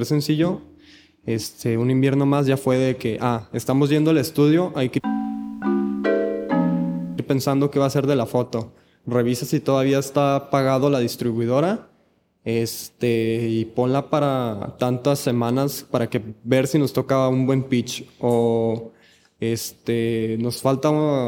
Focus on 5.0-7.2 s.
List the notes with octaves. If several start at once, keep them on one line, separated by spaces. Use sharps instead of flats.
A3 C#4
G#3 C#4 F4
D#4 G4 A4 A#4 C#5 E5
F3 B3 C4 D4 C#5